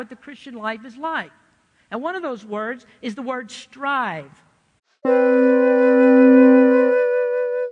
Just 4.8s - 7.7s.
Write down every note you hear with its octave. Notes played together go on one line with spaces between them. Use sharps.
C4 B4 D5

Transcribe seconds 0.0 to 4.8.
what the Christian life is like. And one of those words is the word strive.